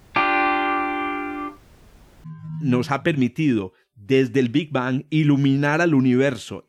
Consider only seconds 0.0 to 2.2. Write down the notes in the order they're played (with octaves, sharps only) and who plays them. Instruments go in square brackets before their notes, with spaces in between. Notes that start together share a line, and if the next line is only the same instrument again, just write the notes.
[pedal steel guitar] D4 F4 G4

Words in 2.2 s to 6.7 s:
nos ha permitido desde el Big Bang iluminar al universo